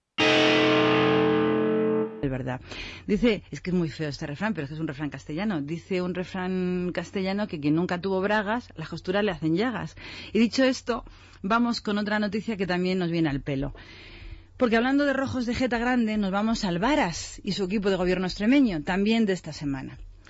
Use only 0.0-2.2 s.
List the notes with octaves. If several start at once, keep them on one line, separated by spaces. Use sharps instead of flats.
A3 D#4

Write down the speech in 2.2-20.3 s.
es verdad. Dice, es que es muy feo este refrán, pero es que es un refrán castellano. Dice un refrán castellano que quien nunca tuvo bragas, las costuras le hacen llagas. Y dicho esto, vamos con otra noticia que también nos viene al pelo. Porque hablando de rojos de jeta grande, nos vamos al Varas y su equipo de gobierno extremeño, también de esta semana.